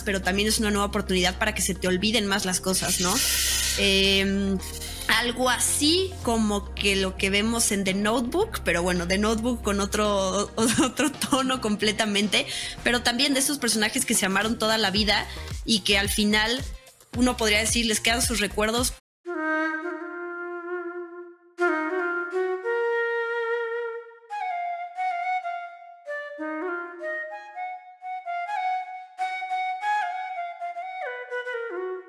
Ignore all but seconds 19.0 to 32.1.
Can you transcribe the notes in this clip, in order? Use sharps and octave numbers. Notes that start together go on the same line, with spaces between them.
F4
D#4
F4
D#4
F4
F4
D#4
F#4
F4
F#4
A#4
G#5
F#5
F5
F#5
F5
F#5
F5
D5
D#4
F#4
F4
D#5
G#5
F#5
F#5
F5
G#5
F#5
F#5
F#5
G#5
F5
F#5
F5
F5
F5
F#5
D5
B4
B4
B4
A#4
F4
F#4